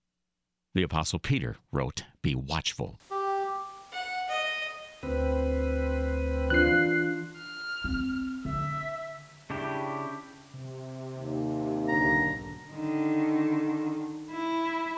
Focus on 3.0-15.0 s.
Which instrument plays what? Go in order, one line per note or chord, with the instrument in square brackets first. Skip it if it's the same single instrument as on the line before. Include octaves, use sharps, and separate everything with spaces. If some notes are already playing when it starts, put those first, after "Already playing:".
[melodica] G4
[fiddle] F#5
D#5
[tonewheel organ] D2 C4 B4
[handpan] E3 D4 F4 [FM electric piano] F#6 C7
[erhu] F6
[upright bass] C4
[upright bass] D3 [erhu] E5
[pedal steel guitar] C#3 D4 E4 G4
[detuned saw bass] C3
[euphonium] D#2
[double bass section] B1 G#2 D3 [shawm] A#5
[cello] D3 D#3
E4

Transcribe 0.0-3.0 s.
The Apostle Peter wrote, Be watchful.